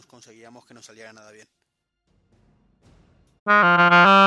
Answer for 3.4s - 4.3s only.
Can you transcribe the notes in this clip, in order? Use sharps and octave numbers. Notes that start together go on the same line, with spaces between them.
G#3
F3
F3
F3
G3